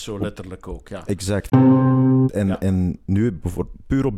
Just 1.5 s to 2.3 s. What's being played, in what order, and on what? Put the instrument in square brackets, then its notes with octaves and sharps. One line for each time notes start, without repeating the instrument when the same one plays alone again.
[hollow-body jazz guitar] C3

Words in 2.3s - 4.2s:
En, Ja. en nu, bijvoorbeeld, puur op